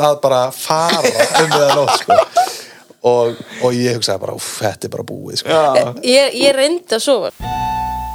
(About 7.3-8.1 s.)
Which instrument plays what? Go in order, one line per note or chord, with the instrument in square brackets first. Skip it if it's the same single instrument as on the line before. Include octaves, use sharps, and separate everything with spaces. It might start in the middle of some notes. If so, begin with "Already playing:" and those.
[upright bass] B1 B2 [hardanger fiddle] F#5 A5